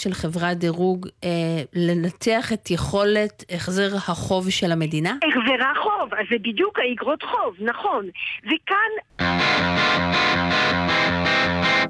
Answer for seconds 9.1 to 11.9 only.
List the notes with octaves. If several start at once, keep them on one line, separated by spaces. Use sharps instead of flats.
F2
D3 G#3 B3 F4
F2
D3 G#3 B3 F4
F2
D3 G#3 B3 F4
F2
D3 G#3 B3 F4
F2
E3 G#3 C4
F2
E3 G#3 C4
F2
E3 G#3 C4